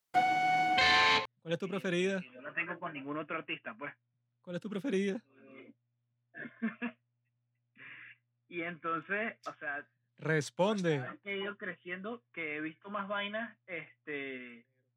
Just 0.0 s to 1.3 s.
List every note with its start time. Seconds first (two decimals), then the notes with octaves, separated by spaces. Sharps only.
0.15 F#5
0.78 A4 C5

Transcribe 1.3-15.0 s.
¿Cuál es tu preferida? que yo no tengo con ningún otro artista, pues. ¿Cuál es tu preferida? y entonces, o sea, Responde. he ido creciendo, que he visto más vainas este,